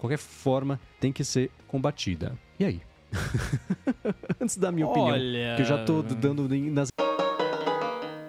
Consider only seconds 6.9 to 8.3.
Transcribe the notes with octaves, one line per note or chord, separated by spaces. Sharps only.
D#4 A#4 C#5
D#4 A#4 C#5
D#3 B4
A#4
D#3
G#4 B4
A#3
D#3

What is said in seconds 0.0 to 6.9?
qualquer forma, tem que ser combatida. E aí? Antes da minha opinião, Olha... que eu já tô dando nas